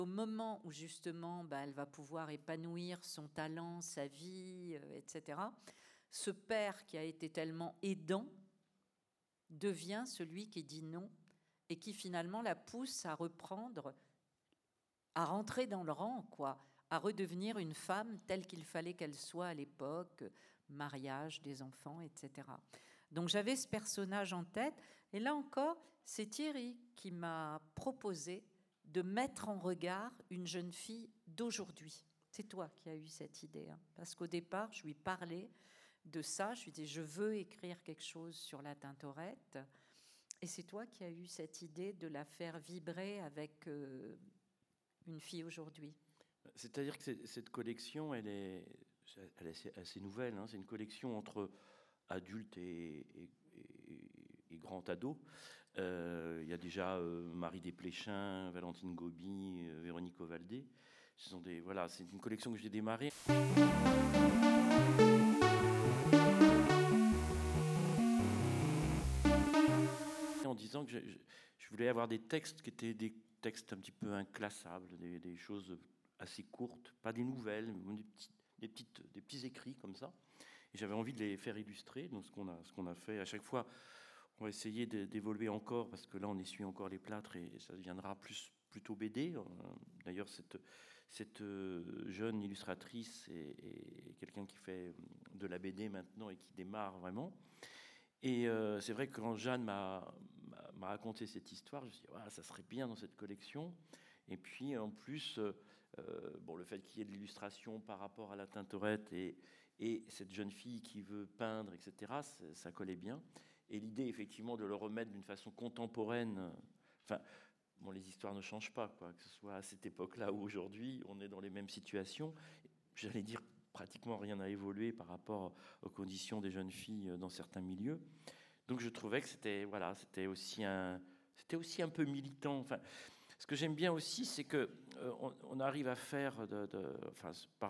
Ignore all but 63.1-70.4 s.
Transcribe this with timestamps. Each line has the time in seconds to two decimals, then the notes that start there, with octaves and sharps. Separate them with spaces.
63.28 C3 D4
63.50 F#3
63.57 D4
63.71 D2
63.86 C4
63.92 D2
64.14 G3 D4
64.35 A#3
64.43 D4
64.57 D4
64.71 D#4
64.78 C3
64.99 A3 A4
65.20 D4
65.42 A2 F#4
65.63 A2
65.85 C3
66.05 D#3
66.13 D4
66.27 G3
66.41 D#4
66.48 D2
66.69 D3 F#4
66.91 A3
67.12 D#2
67.34 D#2
67.54 D#3
67.76 F#3
67.98 A#3
68.19 G2
68.40 C3
68.61 D#3
68.82 C2
69.04 C2
69.25 G3 D4
69.46 D4
69.54 D#4
69.68 C3